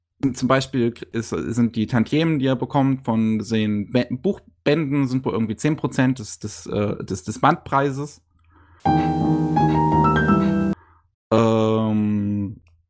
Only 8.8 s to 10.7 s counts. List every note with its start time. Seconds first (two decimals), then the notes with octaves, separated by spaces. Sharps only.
8.85 E2 D#3 G5
9.21 E2 D#3
9.56 D#2 D#3 G#5
9.74 A#5
9.92 D#2 D#3 A#5
10.04 E6
10.16 G6
10.28 G2 E3 E6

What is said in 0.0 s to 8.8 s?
zum Beispiel ist, sind die Tantiemen, die er bekommt von den Buchbänden, sind wohl irgendwie 10% des, des, äh, des, des Bandpreises.